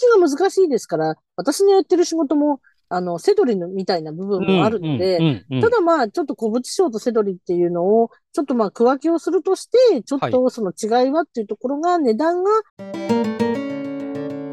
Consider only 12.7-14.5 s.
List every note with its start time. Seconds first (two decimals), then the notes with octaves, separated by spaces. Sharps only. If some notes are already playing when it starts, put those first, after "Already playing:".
12.79 G3
12.94 G3 E4
13.09 G2 A#3
13.24 G2 A3
13.39 G2 A#3
13.54 D2 C#4
13.70 D3
13.84 D3
14.00 D2
14.15 D3
14.30 D3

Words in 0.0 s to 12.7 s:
きが難しいですから、私のやってる仕事も、あの、セドリのみたいな部分もあるので、ただまあ、ちょっと古物商とセドリっていうのを、ちょっとまあ、区分けをするとして、ちょっとその違いはっていうところが、値段が、